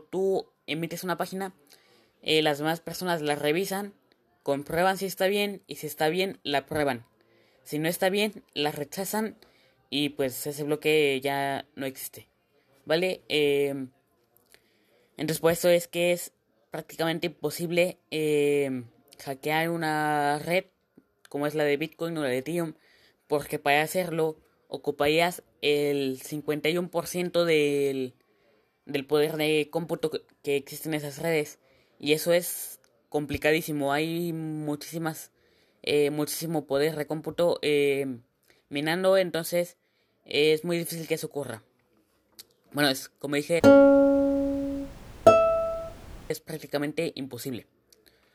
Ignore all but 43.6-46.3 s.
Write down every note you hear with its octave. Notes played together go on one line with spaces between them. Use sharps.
C#4
E5